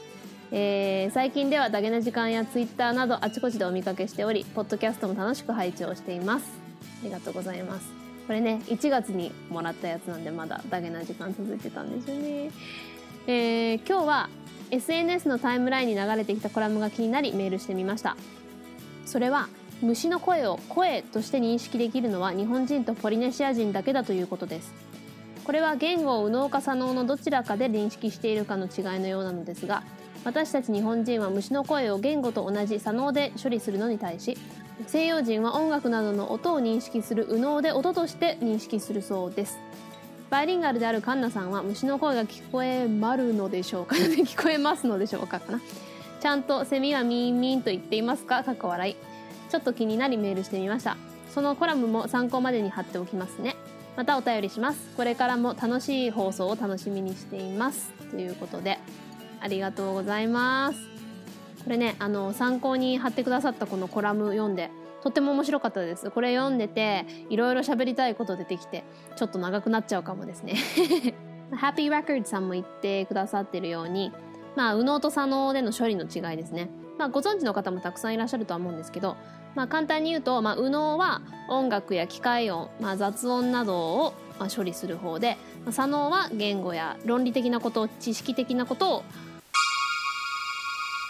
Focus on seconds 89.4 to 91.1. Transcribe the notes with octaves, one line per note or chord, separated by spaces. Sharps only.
C#6 D#6 F6 D7 D#7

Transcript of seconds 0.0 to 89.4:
えー、最近ではダゲな時間やツイッターなどあちこちでお見かけしており、ポッドキャストも楽しく拝聴しています。ありがとうございます。これね、1月にもらったやつなんでまだダゲな時間続いてたんですよね。えー、今日は SNS のタイムラインに流れてきたコラムが気になりメールしてみました。それは虫の声を声として認識できるのは日本人とポリネシア人だけだということです。これは言語を右脳か左脳のどちらかで認識しているかの違いのようなのですが私たち日本人は虫の声を言語と同じ左脳で処理するのに対し西洋人は音楽などの音を認識する右脳で音として認識するそうです。バイリンガルであるカンナさんは虫の声が聞こえまるのでしょうか？聞こえますのでしょうかかな？ちゃんとセミはミンミンと言っていますか？かっこ笑い。ちょっと気になりメールしてみました。そのコラムも参考までに貼っておきますね。またお便りします。これからも楽しい放送を楽しみにしています。ということで、ありがとうございます。これね、あの、参考に貼ってくださったこのコラム読んで、とっても面白かったです。これ読んでて、いろいろ喋りたいこと出てきて、ちょっと長くなっちゃうかもですね。Happy Record さんも言ってくださってるように、まあ、右脳と左脳での処理の違いですね。まあ、ご存知の方もたくさんいらっしゃるとは思うんですけど、まあ、簡単に言うと、まあ、右脳は音楽や機械音、まあ、雑音などを、まあ、処理する方で、まあ、左脳は言語や論理的なこと、知識的なことを